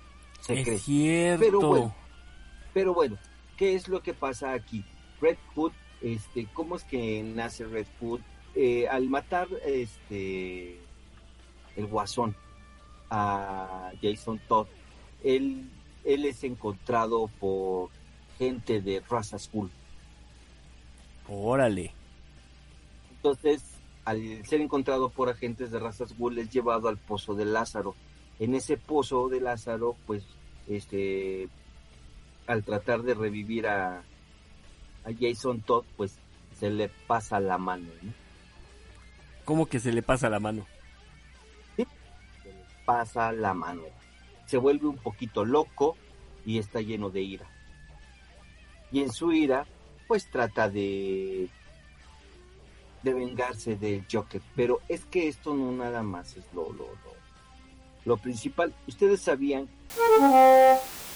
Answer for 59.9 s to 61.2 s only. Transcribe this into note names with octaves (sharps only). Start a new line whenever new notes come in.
A#4
A4
C#4
C4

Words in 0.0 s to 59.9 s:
Se es cree. cierto. Pero bueno, pero bueno, ¿qué es lo que pasa aquí? Red Hood, este, ¿cómo es que nace Red Hood? Eh, al matar este el guasón a Jason Todd, él, él es encontrado por gente de raza azul. Órale. Entonces, al ser encontrado por agentes de raza azul, es llevado al pozo de Lázaro. En ese pozo de Lázaro, pues, este, al tratar de revivir a, a Jason Todd, pues, se le pasa la mano, ¿no? ¿Cómo que se le pasa la mano? Se le pasa la mano. Se vuelve un poquito loco y está lleno de ira. Y en su ira, pues trata de de vengarse del Joker. Pero es que esto no nada más es lo, lo, lo, lo principal. Ustedes sabían